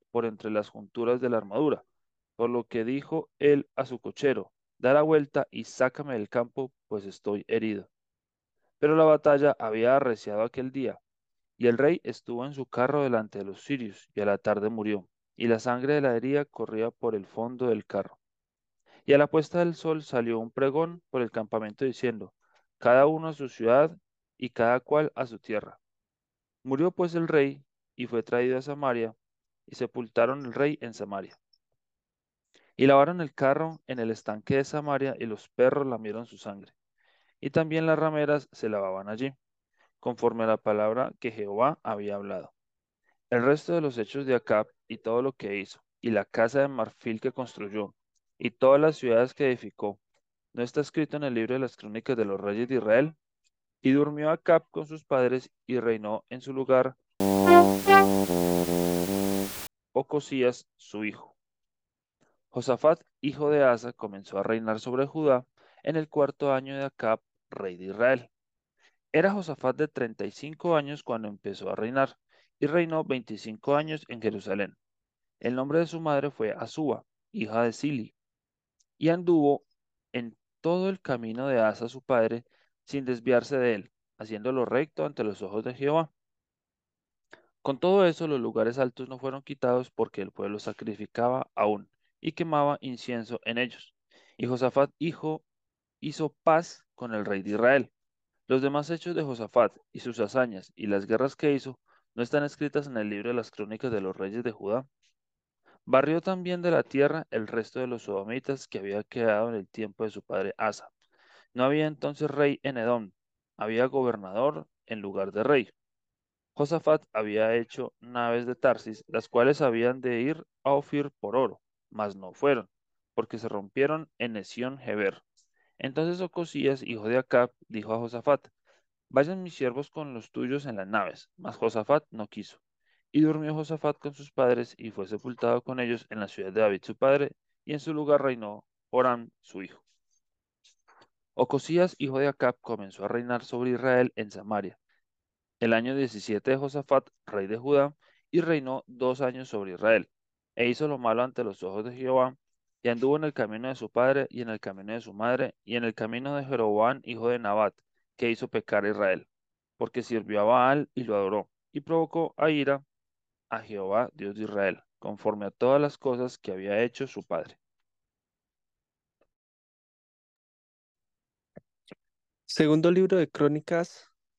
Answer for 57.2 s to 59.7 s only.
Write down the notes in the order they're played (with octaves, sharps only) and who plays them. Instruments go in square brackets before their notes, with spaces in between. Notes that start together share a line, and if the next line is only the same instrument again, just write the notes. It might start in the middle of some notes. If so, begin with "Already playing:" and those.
Already playing: [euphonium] G2
[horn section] F4
[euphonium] G2 [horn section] G4
[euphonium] F2
F2
G2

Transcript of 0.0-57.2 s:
por entre las junturas de la armadura. Por lo que dijo él a su cochero, da la vuelta y sácame del campo, pues estoy herido. Pero la batalla había arreciado aquel día, y el rey estuvo en su carro delante de los sirios, y a la tarde murió, y la sangre de la herida corría por el fondo del carro. Y a la puesta del sol salió un pregón por el campamento diciendo, cada uno a su ciudad y cada cual a su tierra. Murió pues el rey y fue traído a Samaria, y sepultaron el rey en Samaria. Y lavaron el carro en el estanque de Samaria, y los perros lamieron su sangre. Y también las rameras se lavaban allí, conforme a la palabra que Jehová había hablado. El resto de los hechos de Acab y todo lo que hizo, y la casa de marfil que construyó, y todas las ciudades que edificó, ¿no está escrito en el libro de las crónicas de los reyes de Israel? Y durmió Acab con sus padres y reinó en su lugar